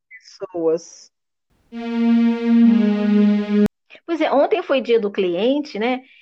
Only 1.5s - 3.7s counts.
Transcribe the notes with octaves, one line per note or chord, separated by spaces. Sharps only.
A#3
G#3